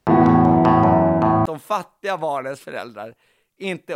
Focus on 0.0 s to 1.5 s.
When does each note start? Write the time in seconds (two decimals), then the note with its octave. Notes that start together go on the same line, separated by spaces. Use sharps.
0.07 E2 A2 E3 B3 F#4
0.26 A2
0.45 F#2
0.65 A2
0.83 F#2
1.22 A2